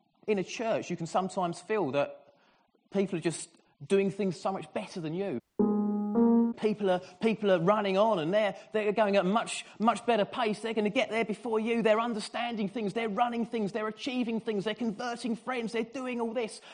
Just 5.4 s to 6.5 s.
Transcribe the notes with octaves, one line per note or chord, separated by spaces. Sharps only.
G#3
A#3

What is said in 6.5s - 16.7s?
People are, people are running on and they're, they're going at much, much better pace. They're going to get there before you. They're understanding things. They're running things. They're achieving things. They're converting friends. They're doing all this.